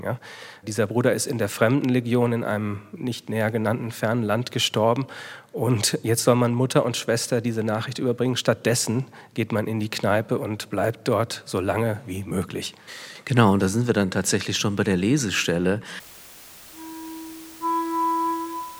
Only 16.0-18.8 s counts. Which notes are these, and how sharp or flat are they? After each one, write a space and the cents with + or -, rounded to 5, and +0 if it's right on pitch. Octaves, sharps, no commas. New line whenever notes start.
E4 -40
E4 +10